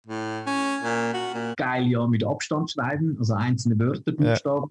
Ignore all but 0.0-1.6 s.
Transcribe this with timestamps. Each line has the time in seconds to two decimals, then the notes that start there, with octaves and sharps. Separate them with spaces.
0.07 A2
0.47 C#4
0.82 A#2
1.14 F#4
1.34 A#2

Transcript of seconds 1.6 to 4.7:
geil ja mit Abstand schreiben, also einzelne Wörter, Buchstaben.